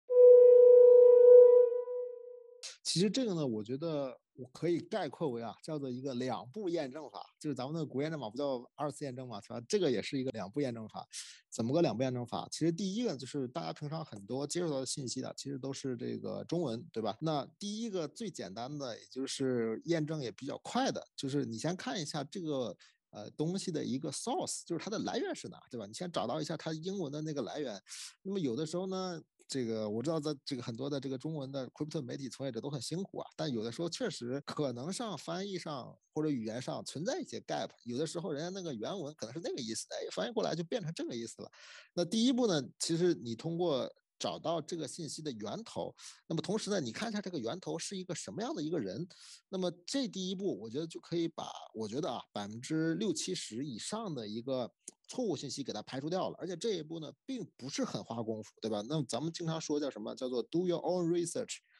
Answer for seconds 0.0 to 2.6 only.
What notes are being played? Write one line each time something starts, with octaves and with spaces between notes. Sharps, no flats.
A#4 B4